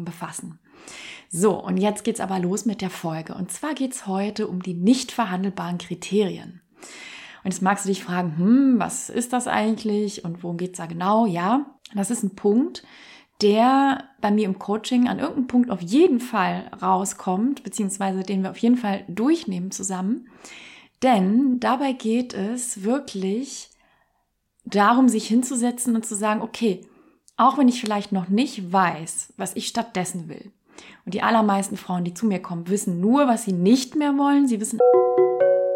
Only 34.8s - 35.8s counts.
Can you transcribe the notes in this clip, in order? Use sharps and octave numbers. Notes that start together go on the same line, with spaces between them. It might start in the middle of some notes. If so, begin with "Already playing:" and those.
Already playing: B4 F#5
F#4
F#4
C#5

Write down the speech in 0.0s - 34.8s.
befassen. So, und jetzt geht's aber los mit der Folge. Und zwar geht's heute um die nicht verhandelbaren Kriterien. Und jetzt magst du dich fragen, hm, was ist das eigentlich und worum geht's da genau? Ja, das ist ein Punkt, der bei mir im Coaching an irgendeinem Punkt auf jeden Fall rauskommt, beziehungsweise den wir auf jeden Fall durchnehmen zusammen. Denn dabei geht es wirklich darum, sich hinzusetzen und zu sagen, okay, auch wenn ich vielleicht noch nicht weiß, was ich stattdessen will. Und die allermeisten Frauen, die zu mir kommen, wissen nur, was sie nicht mehr wollen, sie wissen